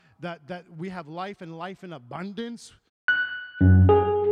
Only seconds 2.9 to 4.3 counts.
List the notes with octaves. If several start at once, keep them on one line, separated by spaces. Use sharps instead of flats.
F#6
F#2
G#4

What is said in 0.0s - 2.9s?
that, that we have life and life in abundance